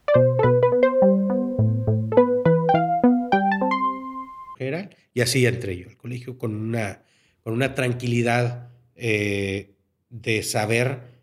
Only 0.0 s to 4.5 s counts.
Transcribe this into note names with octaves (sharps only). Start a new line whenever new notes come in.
D5
B2 C5
A4
B2 B4
B4
B3
C5
G3
B3
A2
A2
A4
B3 B4
E3 B4
G5
E3 F5
B3
G3 G5
A5
C4
C6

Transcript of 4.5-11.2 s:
general, y así entré yo al colegio con una, con una tranquilidad eh, de saber